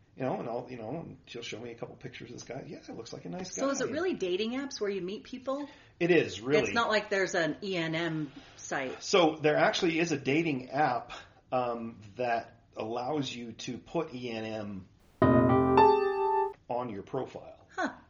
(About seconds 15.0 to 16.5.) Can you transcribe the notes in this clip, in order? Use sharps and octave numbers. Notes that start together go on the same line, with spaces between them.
F1 A#2 D#5
G4
G#4 A5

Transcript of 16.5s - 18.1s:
on your profile. Huh.